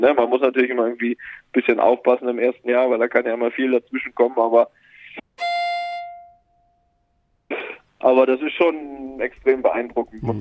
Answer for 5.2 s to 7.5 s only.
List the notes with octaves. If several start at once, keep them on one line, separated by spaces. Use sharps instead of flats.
F5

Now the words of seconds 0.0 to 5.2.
Ne? Man muss natürlich immer irgendwie ein bisschen aufpassen im ersten Jahr, weil da kann ja immer viel dazwischen kommen, aber